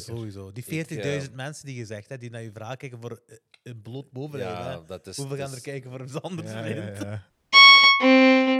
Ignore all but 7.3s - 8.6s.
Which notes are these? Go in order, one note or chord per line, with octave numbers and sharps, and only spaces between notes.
C#6
C4